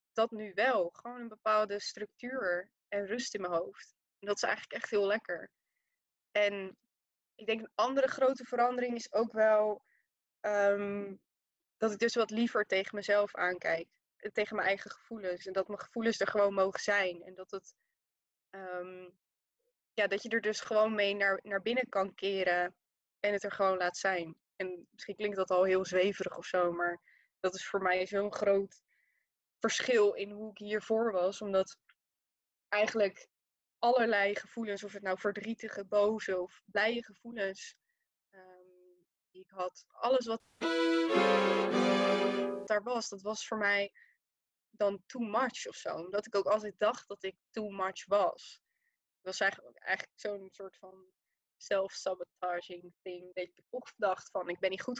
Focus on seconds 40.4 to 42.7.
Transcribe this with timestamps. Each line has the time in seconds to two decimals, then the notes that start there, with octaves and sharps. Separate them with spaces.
40.61 E4 B4
41.09 G3 C4 F4 G#4 A4 C#5
41.71 F3 G3 B3 G#4 D5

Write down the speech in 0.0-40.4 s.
dat nu wel. Gewoon een bepaalde structuur en rust in mijn hoofd. En dat is eigenlijk echt heel lekker. En ik denk een andere grote verandering is ook wel ehm, dat ik dus wat liever tegen mezelf aankijk. Tegen mijn eigen gevoelens. En dat mijn gevoelens er gewoon mogen zijn. En dat het ehm, ja, dat je er dus gewoon mee naar, naar binnen kan keren en het er gewoon laat zijn. En misschien klinkt dat al heel zweverig of zo, maar dat is voor mij zo'n groot verschil in hoe ik hiervoor was. Omdat eigenlijk allerlei gevoelens, of het nou verdrietige, boze of blije gevoelens um, die ik had, alles wat